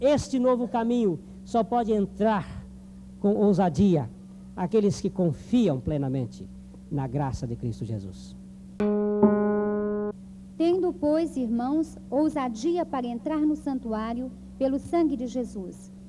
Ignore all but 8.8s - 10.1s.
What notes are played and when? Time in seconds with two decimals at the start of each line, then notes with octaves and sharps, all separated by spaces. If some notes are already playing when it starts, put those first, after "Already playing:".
Already playing: G#3
9.23 G#3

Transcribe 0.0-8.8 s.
Este novo caminho só pode entrar com ousadia aqueles que confiam plenamente na graça de Cristo Jesus.